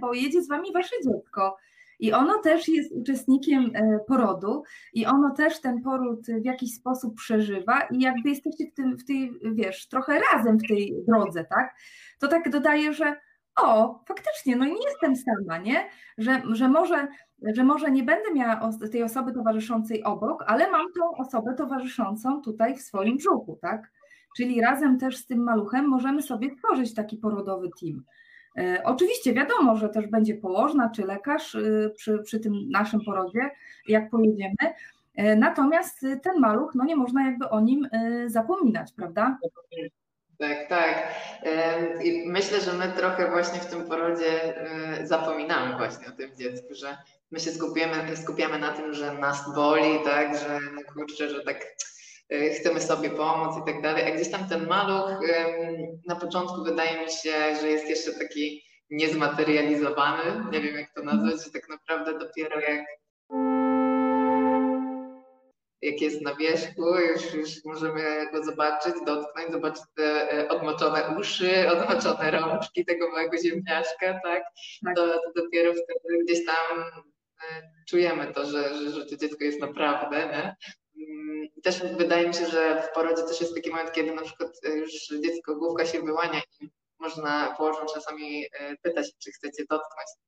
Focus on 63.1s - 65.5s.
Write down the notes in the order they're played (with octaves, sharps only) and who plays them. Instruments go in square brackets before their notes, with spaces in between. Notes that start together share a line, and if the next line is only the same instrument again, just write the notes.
[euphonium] C4 [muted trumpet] A4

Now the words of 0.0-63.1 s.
Bo jedzie z wami wasze dziecko. I ono też jest uczestnikiem e, porodu i ono też ten poród w jakiś sposób przeżywa i jakby jesteście w, tym, w tej, wiesz, trochę razem w tej drodze, tak? To tak dodaje, że o, faktycznie, no nie jestem sama, nie? Że, że, może, że może nie będę miała tej osoby towarzyszącej obok, ale mam tą osobę towarzyszącą tutaj w swoim brzuchu, tak? Czyli razem też z tym maluchem możemy sobie tworzyć taki porodowy team. E, oczywiście wiadomo, że też będzie położna czy lekarz e, przy, przy tym naszym porodzie, jak pojedziemy, e, natomiast ten maluch, no nie można jakby o nim zapominać, prawda? Tak, tak. I myślę, że my trochę właśnie w tym porodzie e, zapominamy właśnie o tym dziecku, że my się skupiamy, skupiamy na tym, że nas boli, tak, że no kurczę, że tak e, chcemy sobie pomóc i tak dalej. A gdzieś tam ten maluch na początku wydaje mi się, że jest jeszcze taki niezmaterializowany, nie wiem jak to nazwać, że tak naprawdę dopiero jak